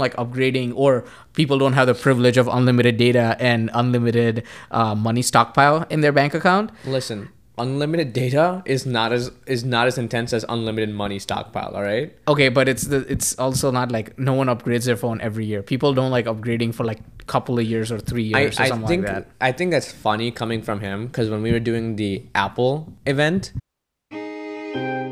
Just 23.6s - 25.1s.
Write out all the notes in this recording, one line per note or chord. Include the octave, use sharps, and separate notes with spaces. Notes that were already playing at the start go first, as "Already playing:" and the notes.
D#4 G#4
C3 C5 G5 G7